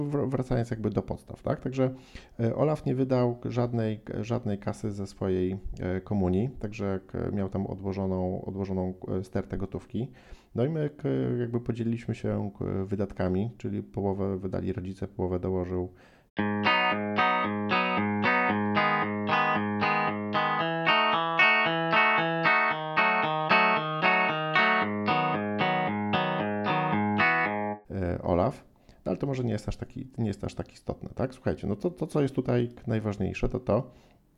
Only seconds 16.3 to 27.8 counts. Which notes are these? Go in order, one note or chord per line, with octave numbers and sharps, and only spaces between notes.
G#2
F#3 B3 D#4
G#2
F#3 B3 D#4
G#2
F#3 B3 D#4
G#2
F#3 B3 D#4
G#2
D#3 G#3 B3
G#2
D#3 G#3 B3
G#2
D#3 G#3 B3
G#2
D#3 G#3 B3
E3
A3 D#4 F#4
E3
A3 D#4 F#4
E3
A3 D#4 F#4
E3
A3 D#4 F#4
D#3
F#3 A3 D#4 F#4
D#3
F#3 A3 D#4 F#4
D#3
F#3 A3 D#4 F#4
D#3
F#3 A3 D#4 F#4
G#2
D#3 F#3 B3
G#2
D#3 F#3 B3
G#2
D#3 F#3 B3
G#2
D#3 F#3 B3
G#2
E3 B3 F#4
G#2